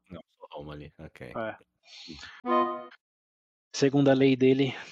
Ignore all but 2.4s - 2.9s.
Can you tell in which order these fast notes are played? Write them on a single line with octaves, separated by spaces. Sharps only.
B3 F4 D#5